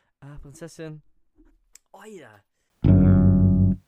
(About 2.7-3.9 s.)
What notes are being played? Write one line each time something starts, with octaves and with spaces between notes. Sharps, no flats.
G1 F#2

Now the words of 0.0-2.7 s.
äh, Prinzessin. Oh ja,